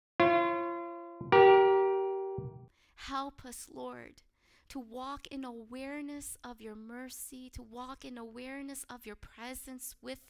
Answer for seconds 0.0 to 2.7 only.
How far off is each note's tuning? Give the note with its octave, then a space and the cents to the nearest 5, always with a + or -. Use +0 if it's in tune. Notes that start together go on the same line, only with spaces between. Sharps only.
F4 -40 C#5 -45
G4 -20 A#4 +20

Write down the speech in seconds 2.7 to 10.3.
Help us, Lord, to walk in awareness of your mercy, to walk in awareness of your presence with